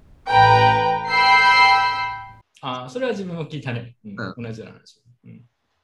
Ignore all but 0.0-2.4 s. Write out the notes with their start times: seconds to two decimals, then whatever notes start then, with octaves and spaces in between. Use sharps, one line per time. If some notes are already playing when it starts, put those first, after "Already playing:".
0.29 A1 B4 G5 A#5
1.08 G5 B5 E6 G6 C7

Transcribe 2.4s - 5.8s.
あそれは自分も聞いたね。うんう同じような話。うん